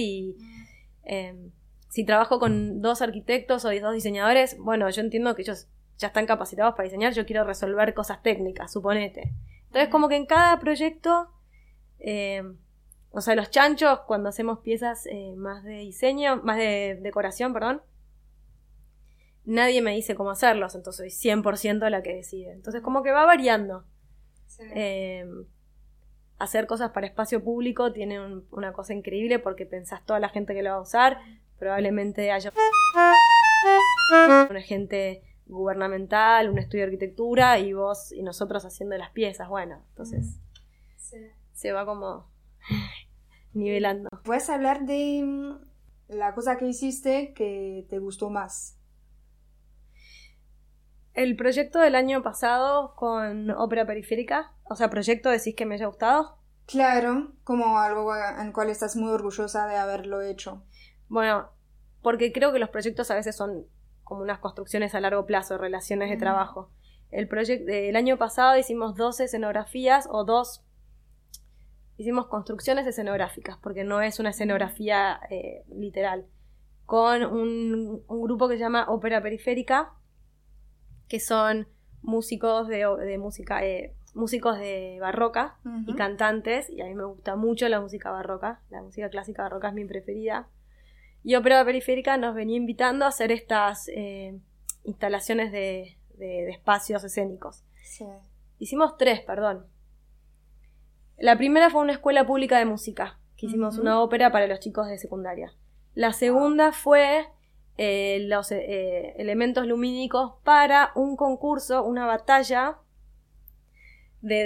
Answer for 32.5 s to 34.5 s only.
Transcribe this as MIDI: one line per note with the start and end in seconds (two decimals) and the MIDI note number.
32.57 32.67 69
32.73 32.88 87
32.96 33.11 65
33.12 33.27 82
33.28 33.40 82
33.43 33.62 81
33.64 33.77 67
33.78 33.93 83
33.97 34.09 89
34.11 34.25 64
34.28 34.41 61